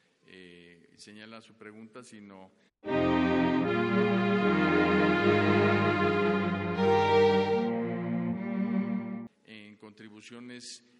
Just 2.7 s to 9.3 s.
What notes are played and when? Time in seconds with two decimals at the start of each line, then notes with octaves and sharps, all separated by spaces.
2.85 F2 C3 F3 D#4 G4
3.64 A#2 G3 F4 G#4
4.43 F2 D#3 G3
5.21 G#2 D#3 G3
5.99 G2 F3
6.77 G2 D#3 G3 G4 A#4
7.56 A#2 F3
8.34 A#2 G3